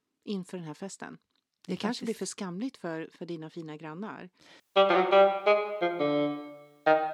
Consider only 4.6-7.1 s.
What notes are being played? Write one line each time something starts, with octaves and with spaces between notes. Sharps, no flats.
G3
F3
F#3
G3
G#3
F3
D3
D#3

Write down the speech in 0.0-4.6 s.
inför den här festen. det Det kanske faktiskt- blir för skamligt för, för dina fina grannar.